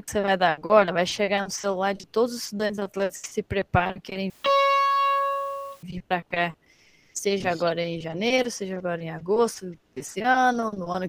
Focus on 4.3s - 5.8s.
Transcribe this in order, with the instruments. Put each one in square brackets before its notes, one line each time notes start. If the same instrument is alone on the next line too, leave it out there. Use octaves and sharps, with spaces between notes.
[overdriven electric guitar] C#5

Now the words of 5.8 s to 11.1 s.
vir para cá seja agora em janeiro, seja agora em agosto desse ano, no ano